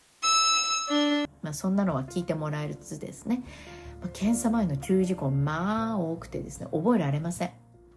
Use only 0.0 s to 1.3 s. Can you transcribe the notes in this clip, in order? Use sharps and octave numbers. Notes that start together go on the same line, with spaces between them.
E6
D4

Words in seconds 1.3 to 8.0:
まあ、そんなのは聞いてもらえるつですね、検査前の注意事項まあ多くてですね覚えられません。